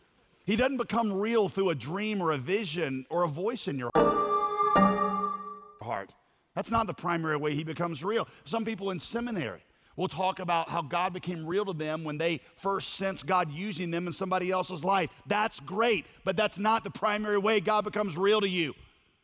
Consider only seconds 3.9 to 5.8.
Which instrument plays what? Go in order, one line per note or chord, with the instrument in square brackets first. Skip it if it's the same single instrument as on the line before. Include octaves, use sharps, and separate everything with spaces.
[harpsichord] D#3 A3 D4 [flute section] G#4 D6
[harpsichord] A#1 G3 A#5